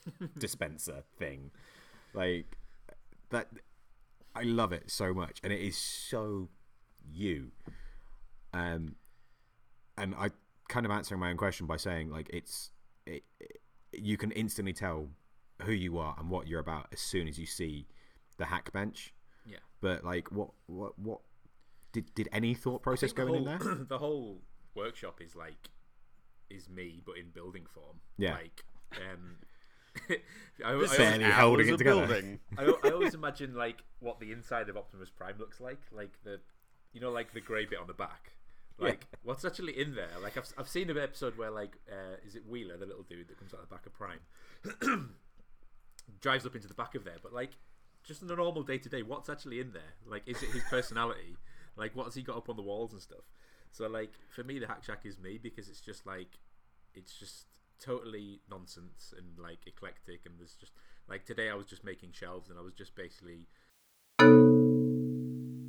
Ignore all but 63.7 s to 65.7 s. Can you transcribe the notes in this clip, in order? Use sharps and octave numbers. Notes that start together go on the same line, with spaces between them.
C3 B3 D#4 A4 C#5 F#6